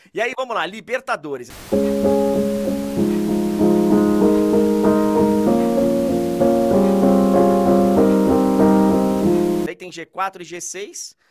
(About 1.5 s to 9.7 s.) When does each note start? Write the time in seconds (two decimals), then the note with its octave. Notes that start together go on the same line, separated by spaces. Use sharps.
1.72 G#3 C#4 G#4
2.03 G#3 C#4 G#4
2.34 G#3 C#4 G#4
2.65 G#3 C#4 G#4
2.97 F3 G#3 D#4
3.28 F3 G#3 D#4
3.59 F3 G#3 D#4
3.90 F3 G#3 D#4
4.21 G#3 D#4 A#4
4.52 G#3 D#4 A#4
4.84 G#3 D#4 A#4
5.15 G#3 D#4 A#4
5.46 F3 A#3 C#4
5.77 F3 A#3 C#4
6.09 F3 A#3 C#4
6.40 F3 A#3 C#4
6.71 G3 C4 F4 G#4 C#5
7.02 G3 C4 F4 G#4 C#5
7.34 G3 C4 F4 G#4 C#5
7.65 G3 C4 F4 G#4 C#5
7.96 G3 C4 D#4 A#4
8.27 G3 C4 D#4 A#4
8.59 G3 C4 D#4 A#4
8.89 G3 C4 D#4 A#4
9.21 F3 G#3 D#4